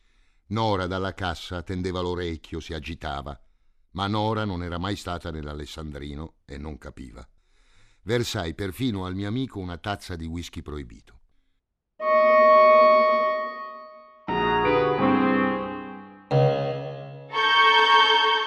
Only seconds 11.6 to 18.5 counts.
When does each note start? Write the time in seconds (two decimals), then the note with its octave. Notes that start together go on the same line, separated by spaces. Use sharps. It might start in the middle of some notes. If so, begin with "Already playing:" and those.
12.03 D#5 C#6
14.28 A#1 F#4 G#4 A#5
14.65 D3 G4 B4 D7
14.98 C2 G2 C4 G#4 C#6
16.31 C#2
17.31 A4 A#5 C#6 G6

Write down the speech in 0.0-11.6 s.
Nora dalla cassa tendeva l'orecchio, si agitava ma Nora non era mai stata nell'Alessandrino e non capiva. Versai perfino al mio amico una tazza di whisky proibito.